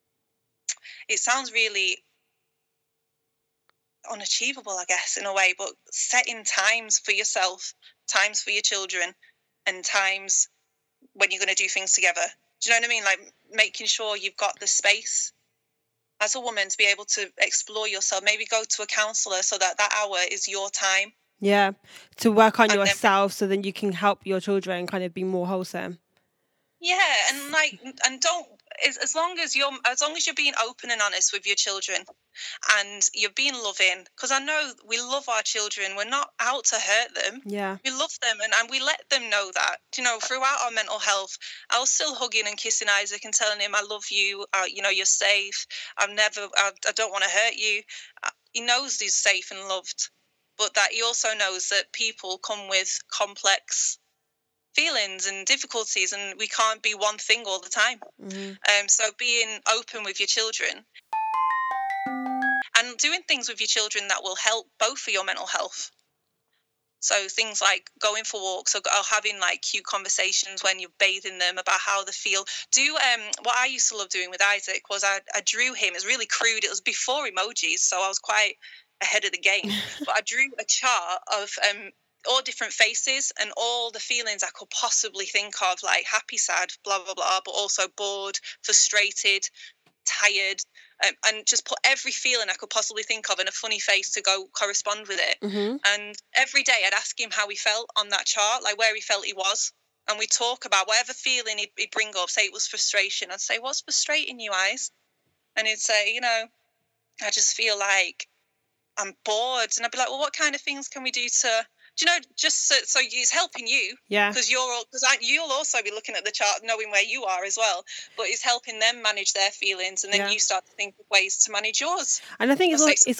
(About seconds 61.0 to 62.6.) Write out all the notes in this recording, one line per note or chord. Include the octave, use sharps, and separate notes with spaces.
A5
C6
A#6
G5
B6
C4
G5
G#6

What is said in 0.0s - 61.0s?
it sounds really unachievable, I guess, in a way, but setting times for yourself, times for your children, and times when you're going to do things together. Do you know what I mean? Like making sure you've got the space as a woman to be able to explore yourself maybe go to a counselor so that that hour is your time yeah. To work on and yourself then, so then you can help your children kind of be more wholesome. Yeah and like and don't as as long as you're as long as you're being open and honest with your children and you're being loving because i know we love our children we're not out to hurt them. Yeah. We love them and, and we let them know that you know throughout our mental health i was still hugging and kissing isaac and telling him i love you uh, you know you're safe. I'm never i, I don't want to hurt you. Uh, he knows he's safe and loved but that he also knows that people come with complex feelings and difficulties and we can't be one thing all the time mm-hmm. um, so being open with your children